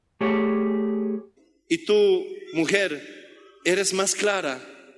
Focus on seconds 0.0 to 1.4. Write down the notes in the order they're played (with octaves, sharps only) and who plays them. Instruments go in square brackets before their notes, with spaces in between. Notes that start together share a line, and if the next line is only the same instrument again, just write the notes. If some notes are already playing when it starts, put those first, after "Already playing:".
[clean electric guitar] A3 G4 G#4 C#5